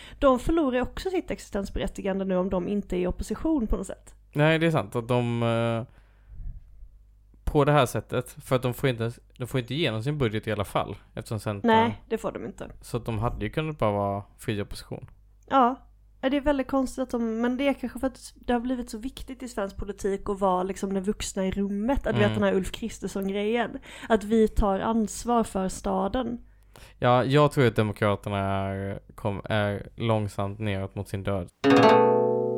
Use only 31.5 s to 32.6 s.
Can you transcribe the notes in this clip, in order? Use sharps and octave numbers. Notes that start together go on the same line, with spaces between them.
C#3
B2
A#2
A3
B2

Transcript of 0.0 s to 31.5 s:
de förlorar också sitt existensberättigande nu om de inte är i opposition på något sätt. Nej, det är sant att de eh, på det här sättet, för att de får inte, de får inte igenom sin budget i alla fall eftersom Centern, Nej, det får de inte. så att de hade ju kunnat bara vara fri opposition. Ja, det är väldigt konstigt att de, men det är kanske för att det har blivit så viktigt i svensk politik att vara liksom den vuxna i rummet, att Mm. vet den här Ulf Kristersson-grejen. Att vi tar ansvar för staden. Ja, jag tror att Demokraterna är, kom, är långsamt neråt mot sin död.